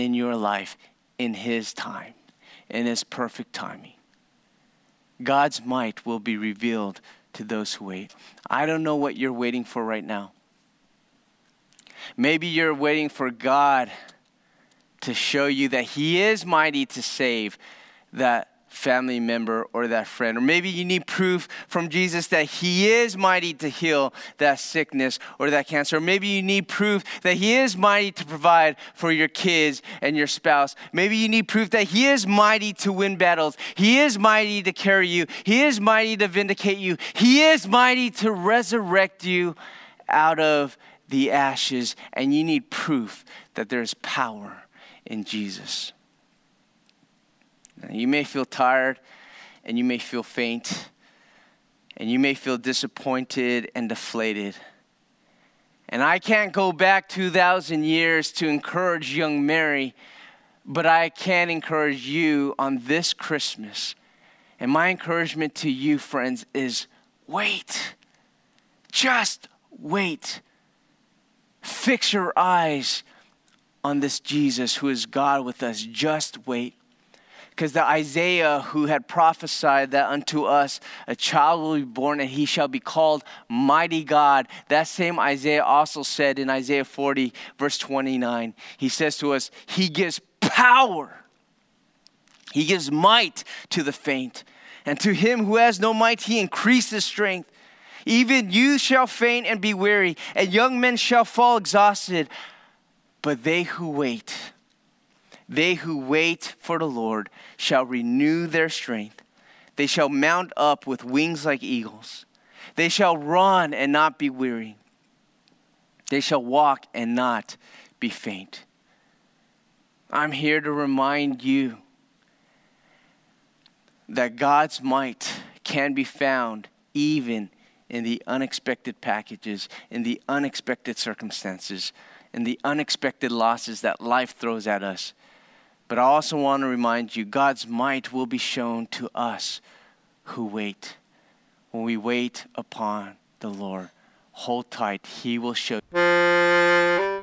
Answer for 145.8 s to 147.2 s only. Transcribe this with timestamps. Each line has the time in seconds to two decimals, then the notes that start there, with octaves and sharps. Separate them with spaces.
145.94 F3
146.98 G3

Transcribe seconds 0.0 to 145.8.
in your life in His time, in His perfect timing. God's might will be revealed to those who wait. I don't know what you're waiting for right now. Maybe you're waiting for God to show you that He is mighty to save, that family member or that friend. Or maybe you need proof from Jesus that He is mighty to heal that sickness or that cancer. Or maybe you need proof that He is mighty to provide for your kids and your spouse. Maybe you need proof that He is mighty to win battles. He is mighty to carry you. He is mighty to vindicate you. He is mighty to resurrect you out of the ashes. And you need proof that there's power in Jesus. You may feel tired and you may feel faint and you may feel disappointed and deflated. And I can't go back 2,000 years to encourage young Mary, but I can encourage you on this Christmas. And my encouragement to you, friends, is wait. Just wait. Fix your eyes on this Jesus who is God with us. Just wait. Because the Isaiah who had prophesied that unto us a child will be born and he shall be called Mighty God, that same Isaiah also said in Isaiah 40, verse 29, he says to us, He gives power, He gives might to the faint, and to him who has no might, He increases strength. Even you shall faint and be weary, and young men shall fall exhausted. But they who wait, they who wait for the Lord shall renew their strength. They shall mount up with wings like eagles. They shall run and not be weary. They shall walk and not be faint. I'm here to remind you that God's might can be found even in the unexpected packages, in the unexpected circumstances, in the unexpected losses that life throws at us. But I also want to remind you God's might will be shown to us who wait. When we wait upon the Lord, hold tight. He will show